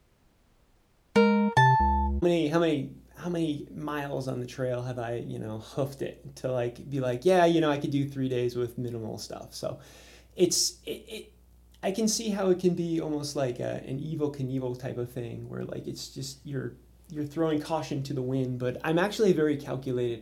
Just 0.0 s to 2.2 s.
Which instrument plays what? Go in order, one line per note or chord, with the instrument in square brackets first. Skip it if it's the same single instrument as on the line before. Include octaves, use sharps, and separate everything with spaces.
[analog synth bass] G#3 [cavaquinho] A#4
[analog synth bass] C3 [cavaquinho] A5
[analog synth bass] C#2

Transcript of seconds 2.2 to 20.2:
many how many how many miles on the trail have I you know hoofed it to like be like yeah you know I could do three days with minimal stuff. So it's it, it I can see how it can be almost like a, an Evel Knievel type of thing where like it's just you're you're throwing caution to the wind but I'm actually a very calculated